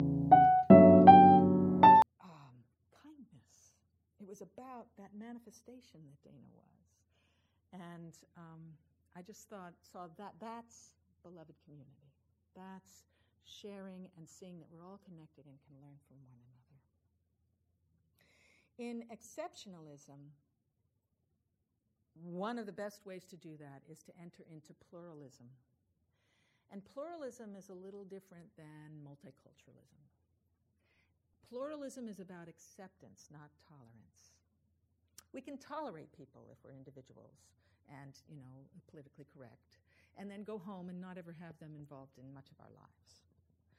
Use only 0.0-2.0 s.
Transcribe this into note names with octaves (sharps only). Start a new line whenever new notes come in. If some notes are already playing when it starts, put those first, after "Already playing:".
Already playing: E2 C#3
F#5
G1 F#2 D3 F#3 E5
G5
A5